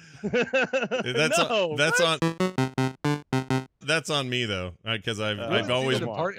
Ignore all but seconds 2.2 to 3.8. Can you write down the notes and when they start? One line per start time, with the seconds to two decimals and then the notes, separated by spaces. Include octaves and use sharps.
2.22 E3
2.40 F#3
2.58 C3
2.77 C3
3.05 D3
3.33 C3
3.51 C3